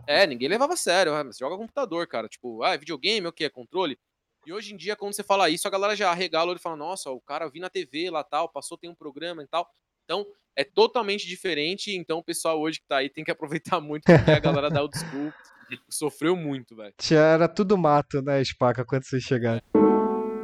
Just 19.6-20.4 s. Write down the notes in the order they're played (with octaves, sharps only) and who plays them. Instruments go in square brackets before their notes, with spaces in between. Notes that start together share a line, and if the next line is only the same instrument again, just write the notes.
[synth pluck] G#3 B3 F#4 A4 [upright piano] A3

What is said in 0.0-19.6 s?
É, ninguém levava a sério. Ah, mas joga computador, cara. Tipo, ah, é videogame, o que? É controle? E hoje em dia, quando você fala isso, a galera já arregala e fala, nossa, o cara vi na TV lá tal, passou, tem um programa e tal. Então, é totalmente diferente. Então, o pessoal hoje que tá aí tem que aproveitar muito, porque a galera da old school sofreu muito, velho. Era tudo mato, né, Spaca, quando vocês chegaram.